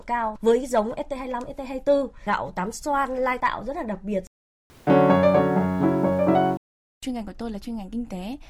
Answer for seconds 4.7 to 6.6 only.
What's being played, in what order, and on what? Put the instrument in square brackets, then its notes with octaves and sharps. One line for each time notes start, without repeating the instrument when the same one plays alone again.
[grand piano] D3 F#3 C#4
F#2 C#5
D5
D3 F#3 C#4 C#5
F#2
C#3 F#3 C#4 E4
F#2 C#5
D5
C#3 F#3 C#4 E4 E5
F#5